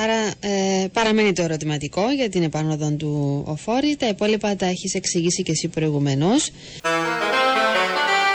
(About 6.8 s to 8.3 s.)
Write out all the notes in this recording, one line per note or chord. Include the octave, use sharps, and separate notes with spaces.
E3
A#3
G#3
C4
A3
F#3
D4
G4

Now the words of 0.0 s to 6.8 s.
Άρα ε, παραμένει το ερωτηματικό για την επάνωδο του Οφόρη. Τα υπόλοιπα τα έχεις εξηγήσει και εσύ προηγουμένως.